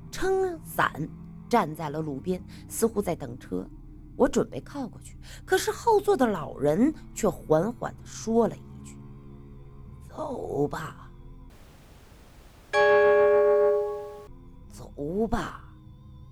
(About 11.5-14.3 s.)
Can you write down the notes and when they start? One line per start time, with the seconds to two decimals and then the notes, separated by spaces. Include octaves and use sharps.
12.73 G#4 D5 G#5 C#6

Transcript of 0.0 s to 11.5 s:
撑伞。站在了路边，似乎在等车。我准备靠过去，可是后座的老人却缓缓地说了一句：“走吧，